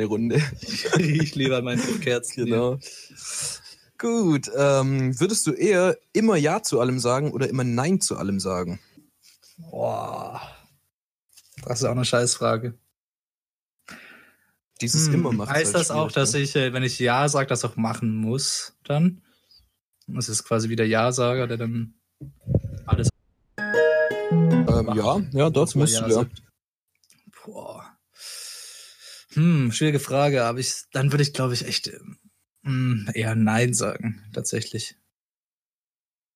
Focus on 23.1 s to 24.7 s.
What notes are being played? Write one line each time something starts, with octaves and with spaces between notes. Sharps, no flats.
G#3 G#6
A#4 B4 D#5
G#4
E3
C3 B3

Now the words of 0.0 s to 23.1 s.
Runde. ich lieber mein Kerzen. Genau. Gut, ähm, würdest du eher immer Ja zu allem sagen oder immer Nein zu allem sagen? Boah. Das ist auch eine Scheißfrage. Dieses Hm, immer macht Heißt das auch, dass ich, äh, wenn ich Ja sage, das auch machen muss, dann? Das ist quasi wie der Ja-Sager, der dann alles